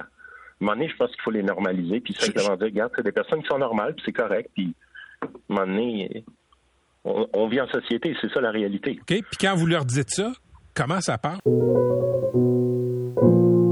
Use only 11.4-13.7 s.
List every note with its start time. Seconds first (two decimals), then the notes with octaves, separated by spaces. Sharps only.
11.45 B2 A4
11.60 A#4
11.68 C5
11.75 B4
11.90 C#5
12.00 C#5
12.12 C5
12.22 C5
12.34 B2
13.17 B4
13.21 A#2 F3 C5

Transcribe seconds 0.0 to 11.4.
À un moment donné, je pense qu'il faut les normaliser, puis simplement dire, regarde, c'est des personnes qui sont normales, puis c'est correct, puis à un moment donné, on, on vit en société, c'est ça la réalité. OK, puis quand vous leur dites ça, comment ça passe?